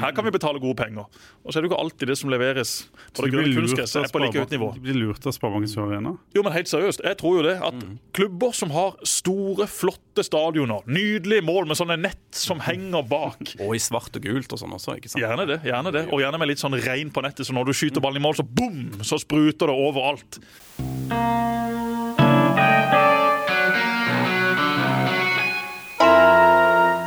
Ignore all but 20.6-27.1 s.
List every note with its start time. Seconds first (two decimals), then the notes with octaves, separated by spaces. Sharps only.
20.79 C2
21.11 A#3
22.19 C#3 F#3 A#3 C#4 D4 E4
22.57 G#3 A3 D#5 G5
22.92 C#4 G#4 A4 D5
23.48 F#3
23.75 A#3
24.07 B1
24.25 F#3
24.58 D3
24.77 C2
25.07 F#3
25.20 F#4
25.39 G#5
26.00 F2 E4 A#4 G#5 A#5 C6 E7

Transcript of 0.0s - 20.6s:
Her kan vi betale gode penger. Og så er det jo ikke alltid det som leveres på det grønne kunstgresset, er på like høyt nivå. de blir lurt av Sparebanken Sør Arena. Jo, men helt seriøst, jeg tror jo det at klubber som har store, flotte stadioner, nydelige mål med sånne nett som henger bak Og i svart og gult og sånn også, ikke sant? Gjerne det. gjerne det, Og gjerne med litt sånn regn på nettet, så når du skyter ballen i mål, så bom! så spruter det overalt.